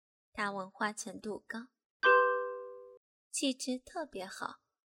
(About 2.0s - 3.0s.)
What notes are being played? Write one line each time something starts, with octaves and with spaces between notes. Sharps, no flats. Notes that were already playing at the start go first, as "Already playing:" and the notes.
G4 B4 C6 D6 G6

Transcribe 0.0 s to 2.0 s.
她文化程度高，